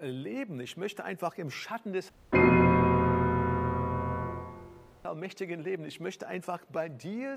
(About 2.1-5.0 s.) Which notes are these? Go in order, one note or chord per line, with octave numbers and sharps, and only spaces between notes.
F1 B2 F3 C5 C7 D#7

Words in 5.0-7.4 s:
Allmächtigen leben. Ich möchte einfach bei dir